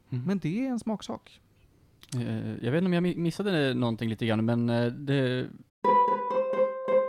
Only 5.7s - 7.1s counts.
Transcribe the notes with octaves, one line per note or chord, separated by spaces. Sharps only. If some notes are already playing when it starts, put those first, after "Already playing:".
B4
B4
C5
C5
C5